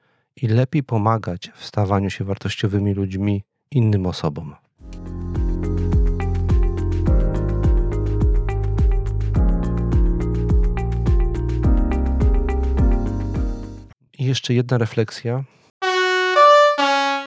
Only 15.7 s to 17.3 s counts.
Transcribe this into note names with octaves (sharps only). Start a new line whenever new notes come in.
F#4
D5
C#4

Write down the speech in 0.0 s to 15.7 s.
i lepiej pomagać w stawaniu się wartościowymi ludźmi innym osobom. I jeszcze jedna refleksja